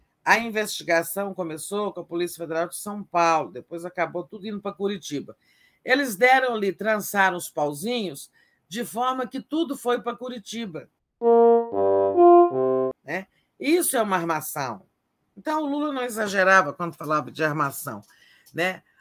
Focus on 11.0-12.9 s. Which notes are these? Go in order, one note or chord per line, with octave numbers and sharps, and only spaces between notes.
A#3
G2
F4
C3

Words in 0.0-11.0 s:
A investigação começou com a Polícia Federal de São Paulo, depois acabou tudo indo para Curitiba. Eles deram ali, trançaram os pauzinhos, de forma que tudo foi para Curitiba.